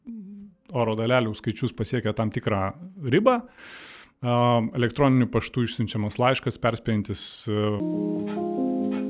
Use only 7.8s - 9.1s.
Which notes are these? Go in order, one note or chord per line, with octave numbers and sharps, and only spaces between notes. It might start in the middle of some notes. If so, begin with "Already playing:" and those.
Already playing: F3 D#4
G#3
G#3
F4
C4
G#3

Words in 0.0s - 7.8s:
oro dalelių skaičius pasiekia tam tikrą ribą, elektroniniu paštu išsiunčiamas laiškas perspėjantis e,